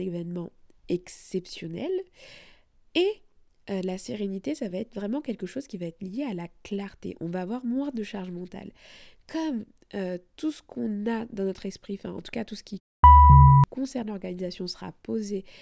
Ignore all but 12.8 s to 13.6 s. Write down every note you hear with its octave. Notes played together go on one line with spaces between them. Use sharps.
D2 B5
C#3